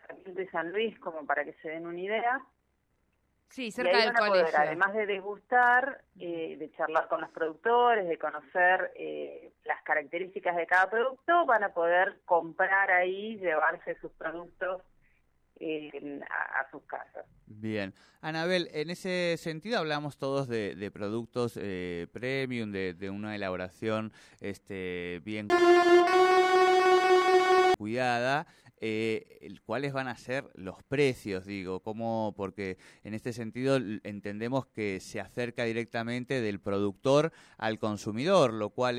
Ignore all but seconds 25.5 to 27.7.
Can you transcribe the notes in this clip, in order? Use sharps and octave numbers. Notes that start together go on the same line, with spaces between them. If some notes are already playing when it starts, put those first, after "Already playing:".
Already playing: F4
F#4